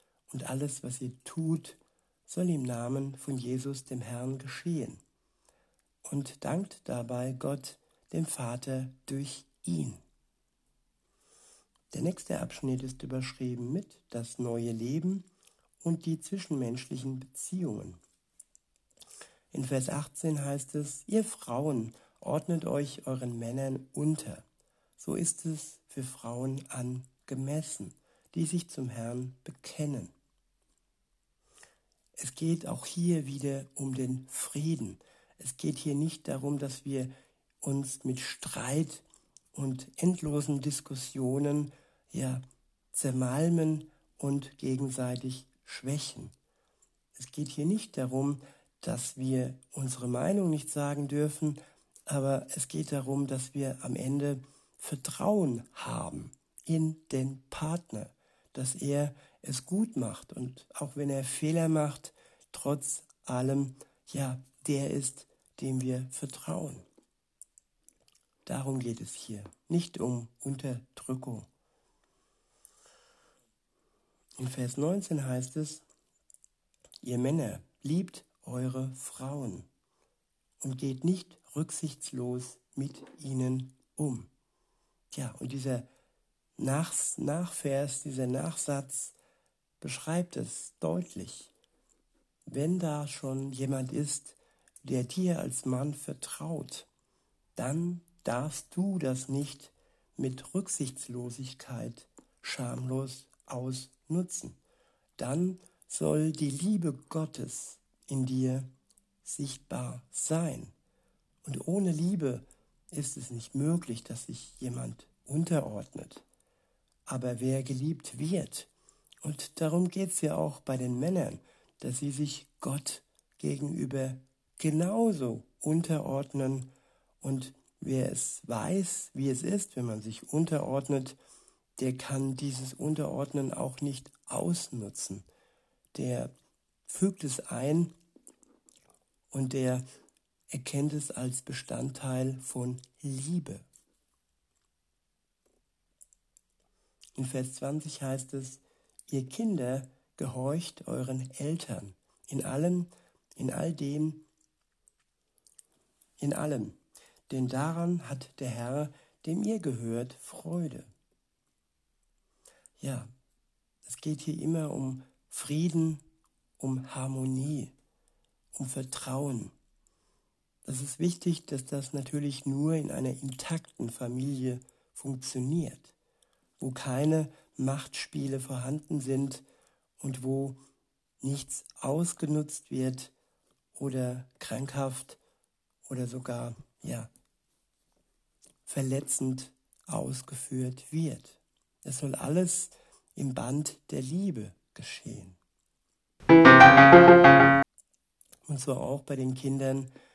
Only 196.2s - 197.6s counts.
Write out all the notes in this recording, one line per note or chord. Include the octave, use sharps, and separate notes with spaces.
E3
C3
C#3 G5
C#3
F3
F3
C#3
C#3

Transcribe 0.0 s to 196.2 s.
und alles, was ihr tut, soll im Namen von Jesus dem Herrn geschehen. Und dankt dabei Gott, dem Vater, durch ihn. Der nächste Abschnitt ist überschrieben mit das neue Leben und die zwischenmenschlichen Beziehungen. In Vers 18 heißt es, ihr Frauen ordnet euch euren Männern unter. So ist es für Frauen angemessen, die sich zum Herrn bekennen. Es geht auch hier wieder um den Frieden. Es geht hier nicht darum, dass wir uns mit Streit und endlosen Diskussionen ja zermalmen und gegenseitig schwächen. Es geht hier nicht darum, dass wir unsere Meinung nicht sagen dürfen, aber es geht darum, dass wir am Ende Vertrauen haben in den Partner, dass er es gut macht und auch wenn er Fehler macht, trotz allem, ja, der ist, dem wir vertrauen. Darum geht es hier, nicht um Unterdrückung. In Vers 19 heißt es, ihr Männer, liebt eure Frauen und geht nicht rücksichtslos mit ihnen um. Tja, und dieser Nach Nachvers, dieser Nachsatz beschreibt es deutlich. Wenn da schon jemand ist, der dir als Mann vertraut, dann darfst du das nicht mit Rücksichtslosigkeit schamlos ausnutzen. Dann soll die Liebe Gottes in dir sichtbar sein. Und ohne Liebe ist es nicht möglich, dass sich jemand unterordnet. Aber wer geliebt wird, und darum geht es ja auch bei den Männern, dass sie sich Gott gegenüber genauso unterordnen und wer es weiß, wie es ist, wenn man sich unterordnet, der kann dieses Unterordnen auch nicht ausnutzen. Der fügt es ein und der erkennt es als Bestandteil von Liebe. In Vers 20 heißt es, ihr Kinder gehorcht euren Eltern in allem, in all dem, in allem, denn daran hat der Herr, dem ihr gehört, Freude. Ja, es geht hier immer um Frieden, um Harmonie, um Vertrauen. Das ist wichtig, dass das natürlich nur in einer intakten Familie funktioniert, wo keine Machtspiele vorhanden sind und wo nichts ausgenutzt wird oder krankhaft oder sogar ja verletzend ausgeführt wird. Es soll alles im Band der Liebe geschehen.